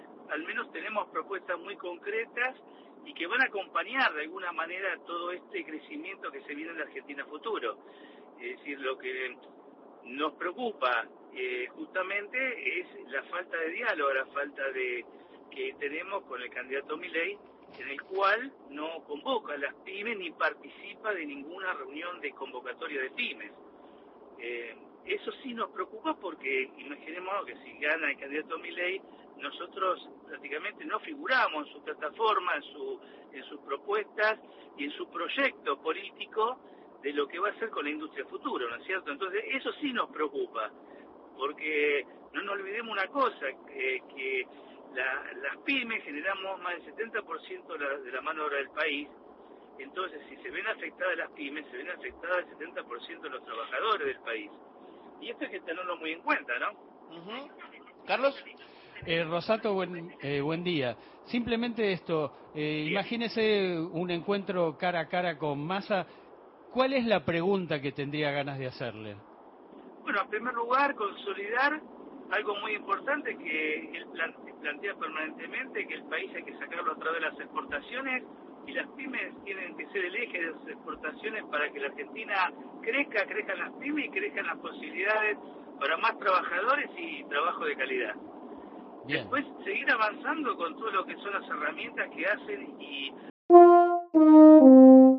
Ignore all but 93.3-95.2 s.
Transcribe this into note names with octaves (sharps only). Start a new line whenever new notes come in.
F4
D#4
C4